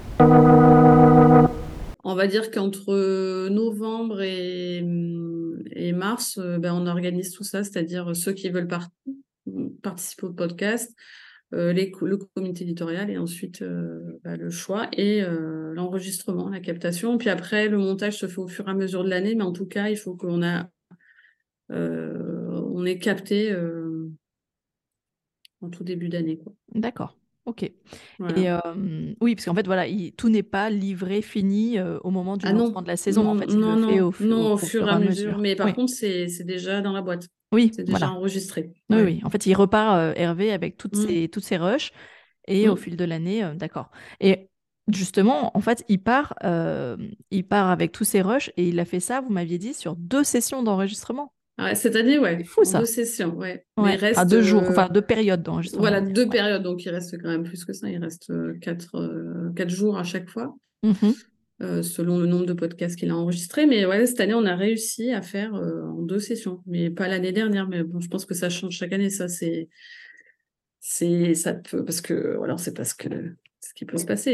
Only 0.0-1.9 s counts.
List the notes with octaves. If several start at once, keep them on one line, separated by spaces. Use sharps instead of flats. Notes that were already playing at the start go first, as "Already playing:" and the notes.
D#3 B3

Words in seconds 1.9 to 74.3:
On va dire qu'entre novembre et, et mars, bah, on organise tout ça, c'est-à-dire ceux qui veulent participer au podcast, euh, le comité éditorial et ensuite euh, bah, le choix et euh, l'enregistrement, la captation. Puis après, le montage se fait au fur et à mesure de l'année, mais en tout cas, il faut qu'on a, on ait capté en tout début d'année. D'accord. Ok. Et oui, parce qu'en fait, voilà, tout n'est pas livré, fini au moment du ah lancement de la saison. en fait, non, non, au, fur et à mesure. Mais par contre, c'est déjà dans la boîte. Oui, c'est déjà enregistré. Oui, oui. En fait, il repart euh, Hervé avec toutes mmh. ces toutes rushs et au mmh. fil de l'année, euh, d'accord. Et justement, en fait, il part, euh, il part avec tous ces rushs et il a fait ça, vous m'aviez dit, sur deux sessions d'enregistrement. Ouais, cette année, ouais. C'est fou ça. Deux sessions, ouais. ouais. reste, deux jours, enfin deux périodes d'enregistrement. Voilà, deux périodes, donc il reste quand même plus que ça. Il reste quatre, quatre jours à chaque fois. Mmh euh, selon le nombre de podcasts qu'il a enregistrés. Mais ouais, cette année, on a réussi à faire euh, en deux sessions, mais pas l'année dernière. Mais bon, je pense que ça change chaque année. Ça, c'est, c'est, ça peut, parce que voilà, c'est parce que qui peut se passer.